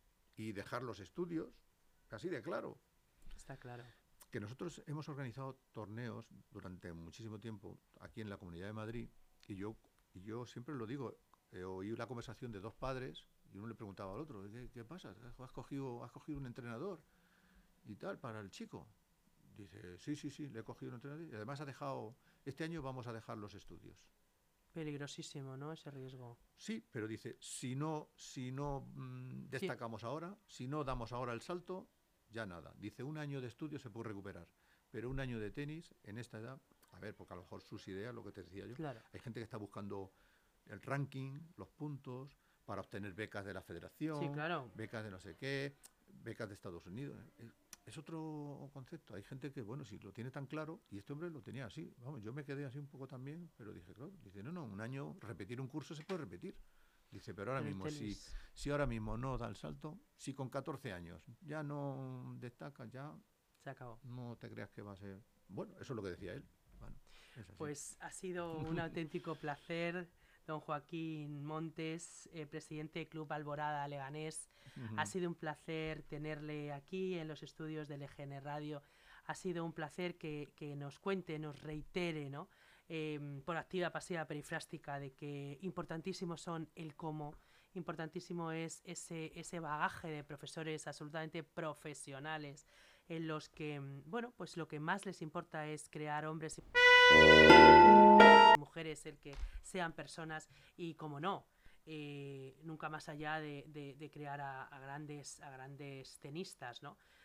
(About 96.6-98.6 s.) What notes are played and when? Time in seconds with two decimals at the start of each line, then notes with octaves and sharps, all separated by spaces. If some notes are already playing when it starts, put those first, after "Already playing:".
96.76 B4
97.11 D#2
97.50 F4 A5
97.83 G#3
98.20 A#4 E5 A#5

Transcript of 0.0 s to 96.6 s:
y dejar los estudios, así de claro. Está claro. Que nosotros hemos organizado torneos durante muchísimo tiempo aquí en la Comunidad de Madrid, y yo, y yo siempre lo digo, eh, oí la conversación de dos padres y uno le preguntaba al otro, ¿qué, qué pasa? ¿Has cogido, ¿Has cogido un entrenador y tal para el chico? Dice, sí, sí, sí, le he cogido un entrenador y además ha dejado, este año vamos a dejar los estudios. Peligrosísimo, ¿no? Ese riesgo. Sí, pero dice, si no, si no mm, destacamos ahora, si no damos ahora el salto, ya nada. Dice, un año de estudio se puede recuperar, pero un año de tenis en esta edad, a ver, porque a lo mejor sus ideas, lo que te decía yo, Claro. hay gente que está buscando el ranking, los puntos, para obtener becas de la federación, Sí, claro. becas de no sé qué, becas de Estados Unidos. Es, es otro concepto. Hay gente que, bueno, si lo tiene tan claro, y este hombre lo tenía así. Vamos, yo me quedé así un poco también, pero dije, claro, dice, no, no, un año, repetir un curso se puede repetir. Dice, pero ahora mismo, si, tenis. si ahora mismo no da el salto, si con 14 años ya no destaca, ya Se acabó. no te creas que va a ser... Bueno, eso es lo que decía él. Bueno. Pues ha sido un auténtico placer, don Joaquín Montes, eh, presidente del Club Alborada Leganés. Ha sido un placer tenerle aquí en los estudios del EGN Radio. Ha sido un placer que, que nos cuente, nos reitere, ¿no? Em, por activa, pasiva, perifrástica, de que importantísimos son el cómo, importantísimo es ese, ese bagaje de profesores absolutamente profesionales en los que, mm, bueno, pues lo que más les importa es crear hombres y